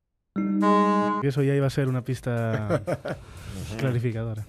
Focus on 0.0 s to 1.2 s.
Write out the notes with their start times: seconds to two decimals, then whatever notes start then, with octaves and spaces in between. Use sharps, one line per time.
0.36 G3 D#4
0.62 G#3